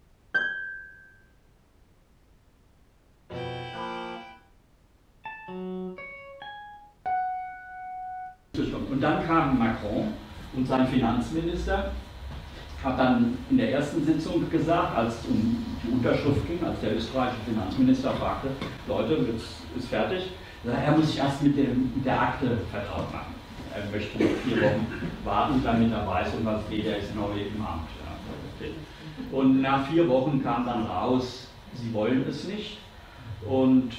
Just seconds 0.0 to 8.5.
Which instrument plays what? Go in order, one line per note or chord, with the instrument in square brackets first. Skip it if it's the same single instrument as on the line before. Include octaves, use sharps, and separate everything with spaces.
[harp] G6 G#6
[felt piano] F2 B2 [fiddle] E4 G5
[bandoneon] F3 A#3 [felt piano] B5 D6 F#6
[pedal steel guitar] A5
F#3
C#5
G#5
[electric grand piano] F#5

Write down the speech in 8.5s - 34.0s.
durchkommt. Und dann kam Macron und sein Finanzminister hat dann in der ersten Sitzung gesagt, als es um die Unterschrift ging, als der österreichische Finanzminister fragte, Leute, jetzt ist fertig, er muss sich erst mit, dem, mit der Akte vertraut machen. Er möchte vier Wochen warten, damit er weiß, um was geht, er ist neu im Amt. Und nach vier Wochen kam dann raus, sie wollen es nicht. Und